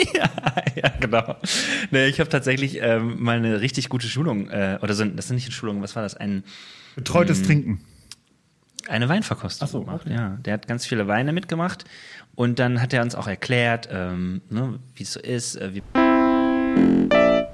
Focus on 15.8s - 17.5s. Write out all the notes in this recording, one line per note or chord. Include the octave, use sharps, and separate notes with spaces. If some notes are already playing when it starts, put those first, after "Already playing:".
C4 E4
F1
A#1 D5 E5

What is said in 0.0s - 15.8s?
ja, ja, genau. Nee, ich habe tatsächlich ähm, mal eine richtig gute Schulung, äh, oder so, das sind nicht eine Schulung, was war das? Ein, Betreutes Trinken. eine Weinverkostung Ach so, gemacht. okay. Ja, der hat ganz viele Weine mitgemacht und dann hat er uns auch erklärt, ähm, ne, wie es so ist, äh, wie